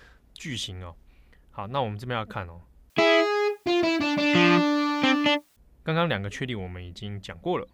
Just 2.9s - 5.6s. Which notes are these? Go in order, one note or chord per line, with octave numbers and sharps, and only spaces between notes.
E4 G#4
F4
E4
D4
D4
F3
C4
D4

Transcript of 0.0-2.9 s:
句型哦。好，那我们这边要看哦，